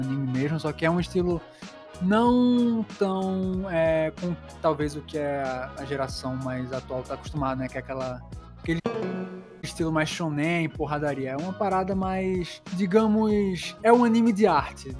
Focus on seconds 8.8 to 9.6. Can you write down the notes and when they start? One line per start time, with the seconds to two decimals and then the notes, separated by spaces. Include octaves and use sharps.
8.86 A#3
8.94 A3
9.02 F#3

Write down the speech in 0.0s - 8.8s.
anime mesmo, só que é um estilo não tão é, com talvez o que é a, geração mais atual tá acostumada, né? Que é aquela aquele